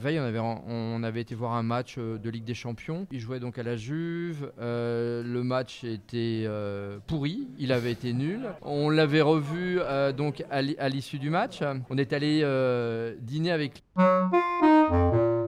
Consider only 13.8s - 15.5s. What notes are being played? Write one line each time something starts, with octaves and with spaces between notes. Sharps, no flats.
F#3
F4
D#4
F2
A#2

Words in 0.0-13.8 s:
veille, on avait, on avait été voir un match de Ligue des Champions. Il jouait donc à la Juve. le match était pourri, il avait été nul. On l'avait revu donc à l'issue du match. On est allé dîner avec